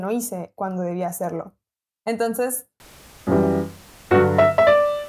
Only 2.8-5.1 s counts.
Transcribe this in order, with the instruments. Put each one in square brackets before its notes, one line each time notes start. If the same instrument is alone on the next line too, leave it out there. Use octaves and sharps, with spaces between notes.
[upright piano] F#2 E3 G3
G2 D3 F#3 F#4
E5
E5
D5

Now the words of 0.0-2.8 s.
no hice cuando debía hacerlo. Entonces,